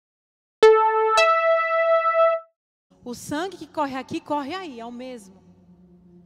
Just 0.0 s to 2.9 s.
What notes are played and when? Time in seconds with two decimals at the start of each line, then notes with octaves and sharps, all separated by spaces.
0.63 A4
1.17 E5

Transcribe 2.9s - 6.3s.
O sangue que corre aqui, corre aí, é o mesmo.